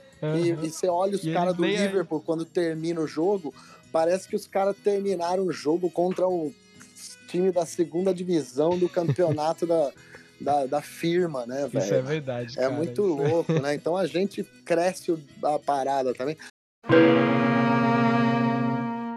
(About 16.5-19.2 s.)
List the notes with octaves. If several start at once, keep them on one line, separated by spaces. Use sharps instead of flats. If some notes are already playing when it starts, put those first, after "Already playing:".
C3 A#3 C#4 E4 G#4 B4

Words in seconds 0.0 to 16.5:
Uhum. E, e você olha os caras do Liverpool é... quando termina o jogo, parece que os caras terminaram o jogo contra o time da segunda divisão do campeonato da, da, da, firma, né, velho? Isso é verdade. É cara, muito louco, né? Então a gente cresce a parada também.